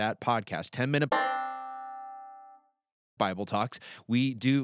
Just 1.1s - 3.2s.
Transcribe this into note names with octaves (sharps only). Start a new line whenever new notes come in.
C4 D4 A5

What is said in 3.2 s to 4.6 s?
Bible Talks. We do